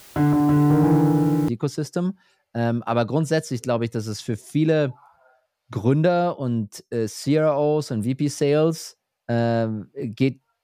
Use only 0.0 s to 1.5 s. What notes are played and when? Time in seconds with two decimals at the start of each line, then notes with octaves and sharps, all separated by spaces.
0.16 D3
0.33 D3
0.49 D3
0.70 D#3
0.83 E3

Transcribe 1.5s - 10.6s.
Ecosystem. Ähm, aber grundsätzlich glaube ich, dass es für viele Gründer und äh, CROs und VP Sales ähm, geht